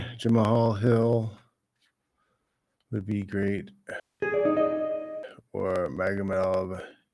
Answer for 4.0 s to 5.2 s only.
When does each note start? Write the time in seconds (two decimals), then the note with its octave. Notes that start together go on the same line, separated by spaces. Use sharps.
4.22 G#4
4.34 D5
4.45 D#4
4.57 D#5